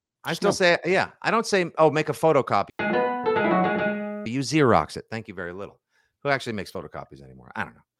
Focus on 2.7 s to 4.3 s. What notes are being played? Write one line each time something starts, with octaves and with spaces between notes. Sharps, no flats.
G#3 G#4
B3 B4
A4
G#3 G#4
E4
F#3 F#4
G#3 G#4
G#3 G#4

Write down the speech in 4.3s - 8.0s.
You Xerox it. Thank you very little. Who actually makes photocopies anymore? I don't know.